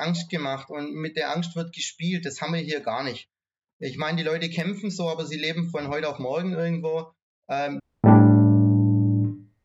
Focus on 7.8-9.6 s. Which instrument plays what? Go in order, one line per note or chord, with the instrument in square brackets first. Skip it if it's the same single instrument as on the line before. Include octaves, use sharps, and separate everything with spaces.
[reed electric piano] A2 G3 D4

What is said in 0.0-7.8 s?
Angst gemacht und mit der Angst wird gespielt. Das haben wir hier gar nicht. Ich meine, die Leute kämpfen so, aber sie leben von heute auf morgen irgendwo. Ähm,